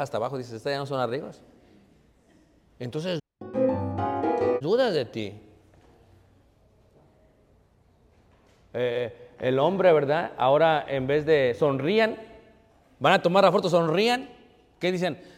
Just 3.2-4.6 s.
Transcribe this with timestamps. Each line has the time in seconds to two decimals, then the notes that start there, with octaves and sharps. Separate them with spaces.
3.41 F#4
3.53 B2 C4 E4
3.69 E2 G2 A5
3.98 C#4 D#4 F4 G4 F#5
4.23 B3 E4 F4 G4 G#4 A#4
4.41 B3 F#4 G4 A4 D#5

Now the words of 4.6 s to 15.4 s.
dudas de ti. Eh, el hombre, ¿verdad? Ahora en vez de sonrían, van a tomar la foto, sonrían. ¿Qué dicen?